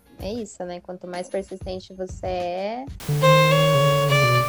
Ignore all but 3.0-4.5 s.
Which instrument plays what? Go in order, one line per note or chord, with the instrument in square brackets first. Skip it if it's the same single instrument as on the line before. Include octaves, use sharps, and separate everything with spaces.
[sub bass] D3
[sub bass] D#3 [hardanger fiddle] C5
[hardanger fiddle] C#5
[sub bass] C#3
D3
[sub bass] C#3 [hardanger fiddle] D5
[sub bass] B2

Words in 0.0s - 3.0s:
é isso, né? Quanto mais persistente você é,